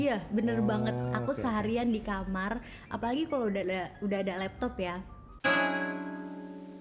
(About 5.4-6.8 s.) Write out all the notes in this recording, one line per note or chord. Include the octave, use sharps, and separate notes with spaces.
F#3 G#3 C#4 D4 E4 G#4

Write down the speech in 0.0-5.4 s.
Iya, bener Oh, banget. Aku oke. seharian di kamar, apalagi kalau udah ada udah ada laptop ya.